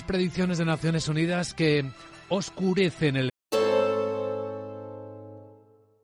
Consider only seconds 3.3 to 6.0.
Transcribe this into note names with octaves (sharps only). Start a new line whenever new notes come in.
G#2 C4 A4 C5 C#5 A5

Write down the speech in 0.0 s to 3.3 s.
predicciones de Naciones Unidas que oscurecen el